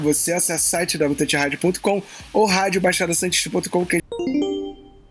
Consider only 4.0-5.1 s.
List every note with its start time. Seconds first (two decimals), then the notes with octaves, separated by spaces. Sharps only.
4.12 A#4
4.19 F4
4.27 C4
4.34 D4
4.42 G4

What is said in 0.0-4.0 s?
Você acessa o site da mutanterádio.com ou radiobaixadasantista.com, que